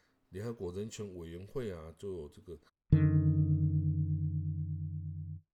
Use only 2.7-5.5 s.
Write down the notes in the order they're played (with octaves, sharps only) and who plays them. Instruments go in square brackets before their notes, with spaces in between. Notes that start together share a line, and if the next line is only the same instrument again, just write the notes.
[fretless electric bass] F#2 D3 D#3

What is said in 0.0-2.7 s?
联合国人权委员会啊，就有这个